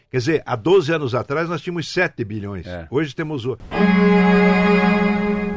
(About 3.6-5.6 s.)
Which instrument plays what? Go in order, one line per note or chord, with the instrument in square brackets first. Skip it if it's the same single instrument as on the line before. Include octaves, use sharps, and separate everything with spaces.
[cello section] F#3 G#3 G#4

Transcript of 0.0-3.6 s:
Quer dizer, há 12 anos atrás nós tínhamos 7 bilhões. É. Hoje temos.